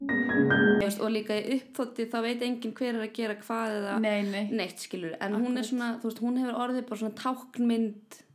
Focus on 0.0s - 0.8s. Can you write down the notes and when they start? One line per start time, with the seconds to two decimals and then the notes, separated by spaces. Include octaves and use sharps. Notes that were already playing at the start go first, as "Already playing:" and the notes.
Already playing: C#4
0.09 B3 A#6
0.29 G#6
0.36 C#3
0.50 G6
0.64 G#3